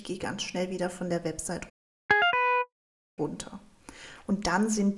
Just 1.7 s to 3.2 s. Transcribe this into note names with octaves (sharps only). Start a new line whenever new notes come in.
G#4
F5
B4